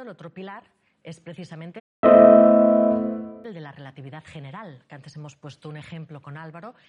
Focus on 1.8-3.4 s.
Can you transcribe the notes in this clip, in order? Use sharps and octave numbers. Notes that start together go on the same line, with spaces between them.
A3 B3 E4 C5 D#5 E5